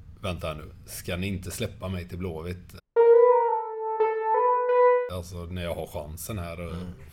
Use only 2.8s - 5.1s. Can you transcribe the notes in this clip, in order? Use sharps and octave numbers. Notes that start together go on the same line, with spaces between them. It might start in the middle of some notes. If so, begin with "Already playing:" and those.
A#4
B4
A#4
A4
A4
B4
B4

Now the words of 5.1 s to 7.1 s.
Alltså när jag har chansen här.